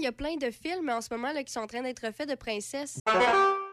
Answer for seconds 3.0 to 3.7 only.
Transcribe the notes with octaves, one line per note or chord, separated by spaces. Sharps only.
A3
F#3
B3
A#3
G4